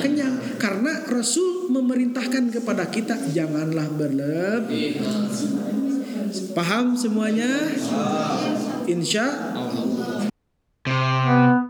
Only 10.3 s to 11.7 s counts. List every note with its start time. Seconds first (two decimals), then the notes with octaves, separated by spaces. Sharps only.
10.87 C3
11.23 B3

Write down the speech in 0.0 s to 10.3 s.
kenyang. Karena Rasul memerintahkan kepada kita janganlah berlebih. Paham semuanya? Insya Allah.